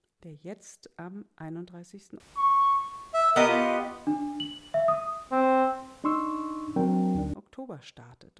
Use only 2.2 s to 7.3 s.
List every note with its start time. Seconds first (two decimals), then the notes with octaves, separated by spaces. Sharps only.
2.37 C#6
3.14 E5
3.36 B3 G4 A#4 D#5 D#6
3.48 F4
4.07 D4
4.40 F#7
4.74 E5
4.88 D#6
5.32 C4
6.04 D4 D#4 C6 C#6 E6
6.76 F#3 C4 D4 A#4 G5
7.15 D2 D4